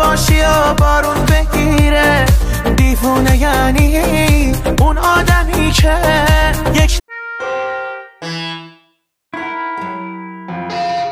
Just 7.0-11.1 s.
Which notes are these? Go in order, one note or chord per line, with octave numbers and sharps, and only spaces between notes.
A#4
G4 C5
E3
D#4 E4 A#4 F#5
F#3 G4
F2
G#4 F5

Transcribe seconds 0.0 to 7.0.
باشی و بارون بگیره. دیوونه یعنی اون آدمی که یک